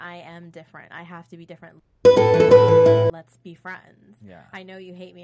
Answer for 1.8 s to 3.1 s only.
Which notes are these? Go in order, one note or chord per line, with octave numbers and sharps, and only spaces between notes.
B4
A2 A4
E3
A4
A2 B4
E3
A2 E4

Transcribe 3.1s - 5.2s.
Let's be friends. Yeah. I know you hate me.